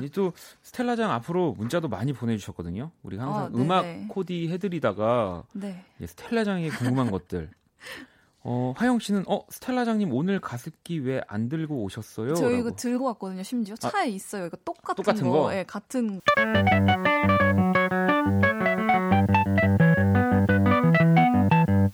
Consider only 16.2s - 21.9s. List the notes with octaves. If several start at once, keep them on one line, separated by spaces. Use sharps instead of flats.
D5
A3 C#5
G2 D5
F#5
G2 E5
F#3 F#5
D4 D5
G2
D5
G2 C#5
F#3
F#3 C#5
F#3
D4 D5
G2
A3 C#5
F#3
E5
A3
F#5
F#3
G2 G5
G2
A5
G2
E5
G2
E3 C#5
G2
B3
G2
G2 B4
B3
D5
E3
E5
E3
B3 F#5
G2
E3 A5
G2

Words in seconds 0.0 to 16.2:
야, 또 스텔라장 앞으로 문자도 많이 보내주셨거든요. 우리 항상 어, 음악 코디 해드리다가 네. 스텔라장이 궁금한 것들 어, 화영 씨는 어 스텔라장님 오늘 가습기 왜안 들고 오셨어요? 저 이거 들고 왔거든요. 심지어 아, 차에 아, 있어요. 이거 똑같은, 똑같은 거, 거? 네, 같은